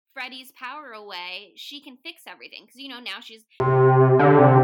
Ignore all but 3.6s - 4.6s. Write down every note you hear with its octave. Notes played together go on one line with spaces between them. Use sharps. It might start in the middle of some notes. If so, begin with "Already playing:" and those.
Already playing: C3
D3
C3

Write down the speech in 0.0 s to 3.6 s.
Freddy's power away, she can fix everything cuz you know, now she's